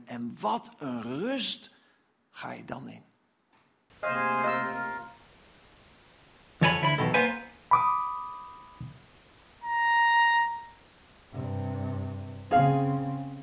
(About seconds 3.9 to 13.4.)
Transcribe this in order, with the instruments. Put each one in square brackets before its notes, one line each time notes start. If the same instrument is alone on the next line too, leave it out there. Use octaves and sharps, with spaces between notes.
[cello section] C3 A3 A#3 [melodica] G#4 F5 G#5 [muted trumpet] C5 [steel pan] D#5
[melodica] F4 A#4 [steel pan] D#5 E6
[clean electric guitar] F2 F3 A4 C#5 G#5 B5
D2 E4 B5
B1 E2 B2 D#3 A4
A#3 B3 B4 C5 G#5
[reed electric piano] B5 D6 D#6
[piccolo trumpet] A#5
[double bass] G2 C3
[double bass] C#3 C4 [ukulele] G#4 F5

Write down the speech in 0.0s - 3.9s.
En wat een rust ga je dan in?